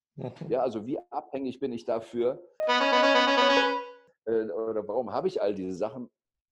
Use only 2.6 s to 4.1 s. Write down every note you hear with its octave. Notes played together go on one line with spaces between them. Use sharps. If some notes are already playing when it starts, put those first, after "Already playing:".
Already playing: D#5
B3
C#4
B3
C#4
B3
C#4
B3 C#5
C#4
B4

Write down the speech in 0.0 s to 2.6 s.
Ja, also wie abhängig bin ich dafür